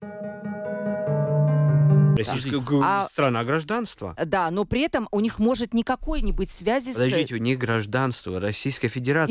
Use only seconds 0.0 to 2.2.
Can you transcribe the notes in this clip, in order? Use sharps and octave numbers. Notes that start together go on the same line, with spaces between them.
G#3
G#3
G#3
B3
G#3
D3
D3
C4
C3
G3